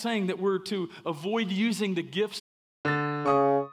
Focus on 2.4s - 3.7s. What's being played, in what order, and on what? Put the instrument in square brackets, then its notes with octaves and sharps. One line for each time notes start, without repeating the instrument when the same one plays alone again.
[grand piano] D3 A6
[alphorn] C#3 [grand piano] C#6 D#6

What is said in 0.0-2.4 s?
saying that we're to avoid using the gifts